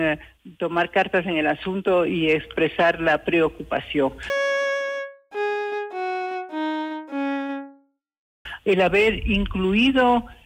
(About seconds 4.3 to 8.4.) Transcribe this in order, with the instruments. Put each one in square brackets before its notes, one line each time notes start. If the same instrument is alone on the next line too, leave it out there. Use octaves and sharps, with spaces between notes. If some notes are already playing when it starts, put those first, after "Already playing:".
Already playing: [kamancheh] C#5
G#4
F#4
D#4
C#4